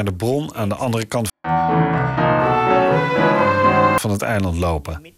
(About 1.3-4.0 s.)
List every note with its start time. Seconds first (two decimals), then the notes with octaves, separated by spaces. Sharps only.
1.44 E2
1.69 C#3 E3 A3
1.94 C2
2.17 A#2 F3 A#3 D#4
2.42 B2 A4
2.66 F#3 A3 C#4
2.90 C#3 B4
3.15 F3 G#3 C#4 E4
3.39 G2 C5
3.63 D#3 G#3 C#4 F#4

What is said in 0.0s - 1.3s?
de bron aan de andere kant